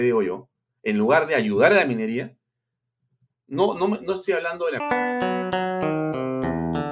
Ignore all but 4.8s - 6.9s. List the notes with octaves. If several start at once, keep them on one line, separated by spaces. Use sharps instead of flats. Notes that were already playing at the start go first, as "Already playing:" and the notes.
Already playing: D4
B3
F#3
F#3
D#3
C3
E2
D3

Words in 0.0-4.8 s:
digo yo, en lugar de ayudar a la minería, no, no, no estoy hablando de la